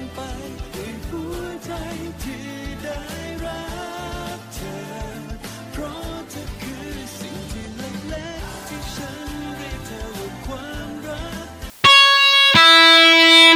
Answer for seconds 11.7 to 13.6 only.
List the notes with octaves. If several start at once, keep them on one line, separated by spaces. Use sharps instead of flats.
C#5
E4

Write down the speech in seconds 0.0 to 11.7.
ไปด้วยหัวใจที่ได้รักเธอเพราะเธอคือสิ่งที่เล็กๆที่ฉันเรียกเธอว่าความรัก